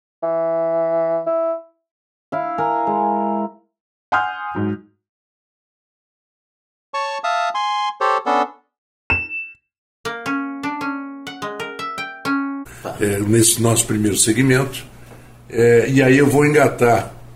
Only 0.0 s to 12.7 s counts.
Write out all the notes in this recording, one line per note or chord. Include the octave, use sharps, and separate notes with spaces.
E3
E4
E4 F5
A#4 G#5 A#5
G#3
F#5 G#5 C6 D#6 F6 G6
G#2 F#3
C#5 A5 C#6
E5 F5 A5 D#6
G#5 C6
G4 A4 C5 C#5
B3 C#4 D4 A4
E7
A#3
C#4
D4
C#4
F#5
G#3
A#4
E5
G5
C#4